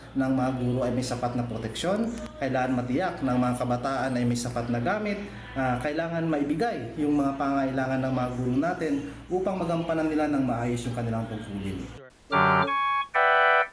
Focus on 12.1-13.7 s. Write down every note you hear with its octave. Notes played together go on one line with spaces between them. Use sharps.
F#2 D3 F#3 G4 D6 F6
G#5 C#6
B4 D5 E5 F#5 G5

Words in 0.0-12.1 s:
ng mga guro ay may sapat na proteksyon, kailangan matiyak ng mga kabataan ay may sapat na gamit, uh, kailangan maibigay yung mga pangailangan ng mga guro natin upang magampanan nila ng maayos yung kanilang tungkulin.